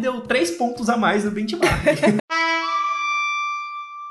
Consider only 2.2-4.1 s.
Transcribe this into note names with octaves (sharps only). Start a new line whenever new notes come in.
E4
D6